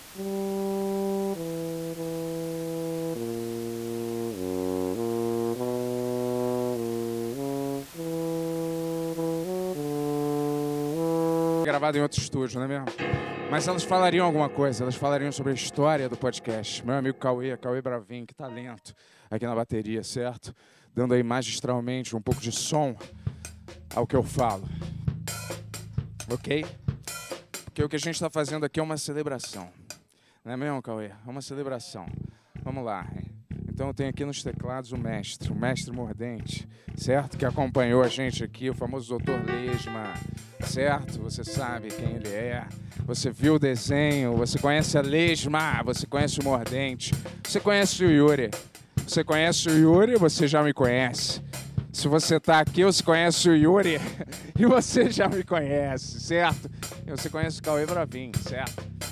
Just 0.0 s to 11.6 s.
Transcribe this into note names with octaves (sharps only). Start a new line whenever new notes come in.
G3
E3
E3
A#2
F#2
A#2
B2
A#2
C#3
E3
E3
F#3
D3
E3